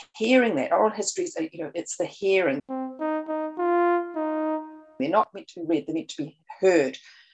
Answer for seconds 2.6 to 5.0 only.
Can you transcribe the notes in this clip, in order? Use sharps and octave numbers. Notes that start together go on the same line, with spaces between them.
C4
D#4
D#4
F4
D#4